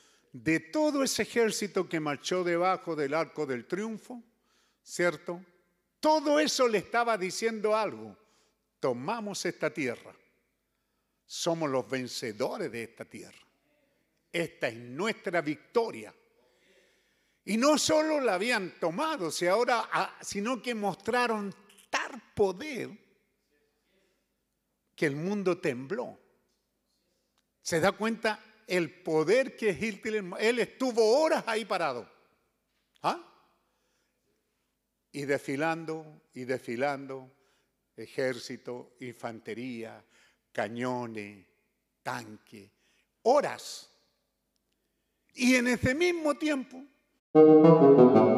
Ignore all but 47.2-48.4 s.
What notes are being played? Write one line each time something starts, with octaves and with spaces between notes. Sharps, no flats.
D#3
D#3
E3
C#3
B2
A2